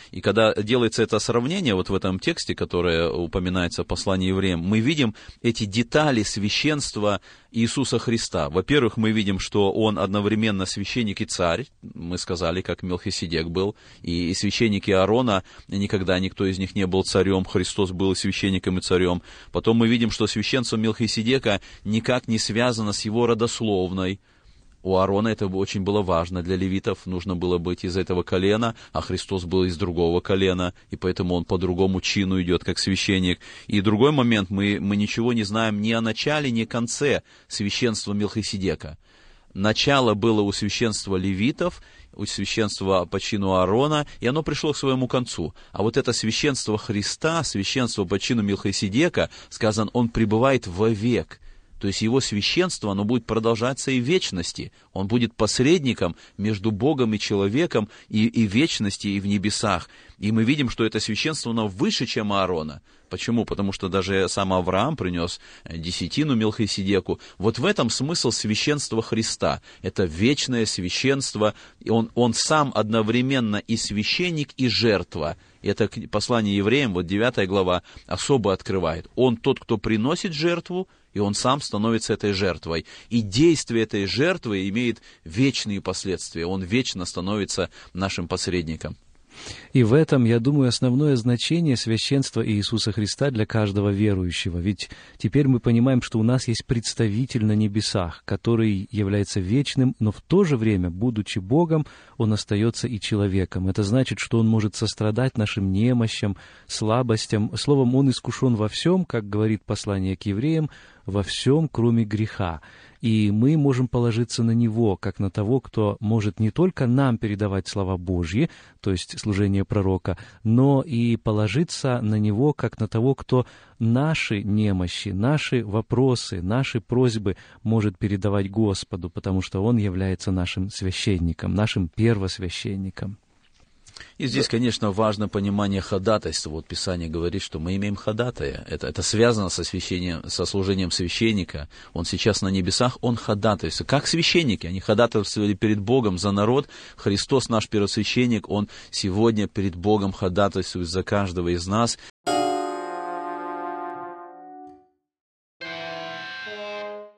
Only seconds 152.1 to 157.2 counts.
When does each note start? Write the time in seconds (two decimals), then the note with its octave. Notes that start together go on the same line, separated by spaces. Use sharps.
152.27 F3 D4 F#4 G#4 D5 F5
155.62 E3 C5 F#5
156.47 G#3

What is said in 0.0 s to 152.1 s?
И когда делается это сравнение, Писания, вот в этом тексте, которое упоминается в послании евреям, мы видим эти детали священства Иисуса Христа. Во-первых, мы видим, что Он одновременно священник и царь, мы сказали, как Мелхиседек был, и священники Аарона, никогда никто из них не был царем, Христос был священником и царем. Потом мы видим, что священство Мелхиседека никак не связано с его родословной, у Аарона это очень было важно для левитов, нужно было быть из этого колена, а Христос был из другого колена, и поэтому он по другому чину идет, как священник. И другой момент, мы, мы ничего не знаем ни о начале, ни о конце священства Милхиседека. Начало было у священства левитов, у священства по чину Аарона, и оно пришло к своему концу. А вот это священство Христа, священство по чину Милхиседека, сказано, он пребывает вовек– то есть его священство, оно будет продолжаться и в вечности. Он будет посредником между Богом и человеком и, и вечности, и в небесах. И мы видим, что это священство, оно выше, чем Аарона. Почему? Потому что даже сам Авраам принес десятину Мелхиседеку. Вот в этом смысл священства Христа. Это вечное священство. И он, он сам одновременно и священник, и жертва. Это послание евреям, вот 9 глава, особо открывает. Он тот, кто приносит жертву, и он сам становится этой жертвой. И действие этой жертвы имеет вечные последствия. Он вечно становится нашим посредником. И в этом, я думаю, основное значение священства Иисуса Христа для каждого верующего. Ведь теперь мы понимаем, что у нас есть представитель на небесах, который является вечным, но в то же время, будучи Богом, он остается и человеком. Это значит, что он может сострадать нашим немощам, слабостям. Словом, он искушен во всем, как говорит послание к евреям, во всем, кроме греха. И мы можем положиться на Него, как на того, кто может не только нам передавать слова Божьи, то есть служение пророка, но и положиться на Него, как на того, кто наши немощи, наши вопросы, наши просьбы может передавать Господу, потому что Он является нашим священником, нашим первосвященником. И здесь, конечно, важно понимание ходатайства. Вот Писание говорит, что мы имеем ходатая. Это, это связано со, священием, со служением священника. Он сейчас на небесах, он ходатайствует. Как священники, они ходатайствовали перед Богом за народ. Христос, наш первосвященник, он сегодня перед Богом ходатайствует за каждого из нас.